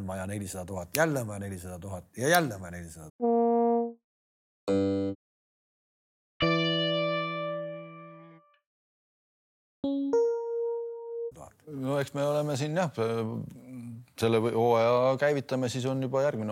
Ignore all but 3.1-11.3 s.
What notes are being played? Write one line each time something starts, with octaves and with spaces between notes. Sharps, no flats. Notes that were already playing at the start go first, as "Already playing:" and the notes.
A#3
G2
E3 D5
C#4
A#4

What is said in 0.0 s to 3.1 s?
on vaja nelisada tuhat, jälle on vaja nelisada tuhat ja jälle on vaja nelisada